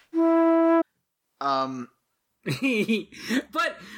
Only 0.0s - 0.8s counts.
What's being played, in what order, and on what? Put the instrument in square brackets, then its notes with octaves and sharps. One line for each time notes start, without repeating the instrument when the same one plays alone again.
[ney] E4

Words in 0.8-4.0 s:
Um, but